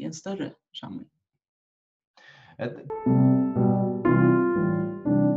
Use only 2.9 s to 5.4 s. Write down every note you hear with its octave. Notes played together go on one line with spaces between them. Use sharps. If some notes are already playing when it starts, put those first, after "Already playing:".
Already playing: A4
C3 G3
B2 G3
C3 E3 G3 F4
A2 E3 G3
C3 E3 G3 D4